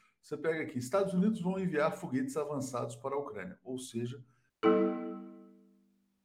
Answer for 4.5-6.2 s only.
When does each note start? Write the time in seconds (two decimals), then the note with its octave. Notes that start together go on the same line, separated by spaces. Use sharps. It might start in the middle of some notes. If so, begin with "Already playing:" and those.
4.63 G3 B3 E4 A4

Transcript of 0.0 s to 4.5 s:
Você pega aqui, Estados Unidos vão enviar foguetes avançados para a Ucrânia, ou seja,